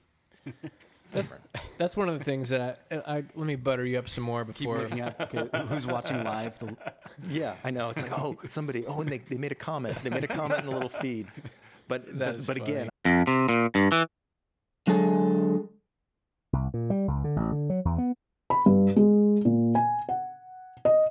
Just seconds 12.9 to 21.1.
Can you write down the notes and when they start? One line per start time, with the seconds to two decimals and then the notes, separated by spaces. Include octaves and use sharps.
13.05 F2
13.27 C3
13.49 A#2
13.75 G2
13.92 E3
14.87 D3 F#3 G#3 G#4 A4
16.53 C2
16.74 A#2
16.90 G3
17.08 C#2
17.24 D3
17.36 A1
17.52 D3
17.70 F#3
17.85 E2
17.98 B3
18.50 B5
18.66 G2
18.96 G#3
19.45 A#2
19.75 G#5
20.09 F#5
20.85 D#5